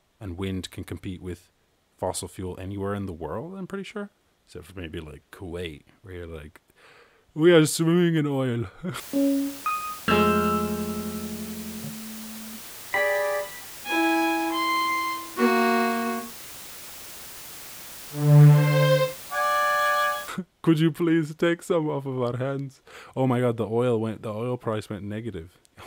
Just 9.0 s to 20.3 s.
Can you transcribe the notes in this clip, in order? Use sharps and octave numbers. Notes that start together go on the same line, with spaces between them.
C#4
D#6
F2 G#3 A3 E6 F6 G6
G4 G#4 D5 G5 B5
E4 G#5
C6
A#3 F#4
D3
C5
D5 F#5 G#5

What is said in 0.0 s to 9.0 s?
and wind can compete with fossil fuel anywhere in the world I'm pretty sure except for maybe like Kuwait, where you're like, we are swimming in oil.